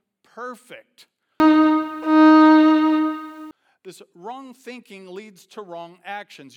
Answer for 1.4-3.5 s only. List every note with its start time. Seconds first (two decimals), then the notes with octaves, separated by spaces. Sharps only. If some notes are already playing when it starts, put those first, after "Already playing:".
Already playing: D#4
2.06 D#4